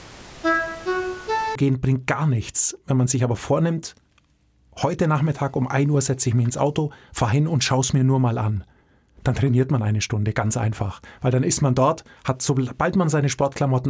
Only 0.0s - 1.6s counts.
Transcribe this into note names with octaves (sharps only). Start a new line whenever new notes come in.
E4
F#4
A4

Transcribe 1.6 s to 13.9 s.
gehen, bringt gar nichts. Wenn man sich aber vornimmt, heute Nachmittag um 1 Uhr setze ich mich ins Auto, fahr hin und schaue es mir nur mal an. Dann trainiert man eine Stunde, ganz einfach. Weil dann ist man dort, hat sobald man seine Sportklamotten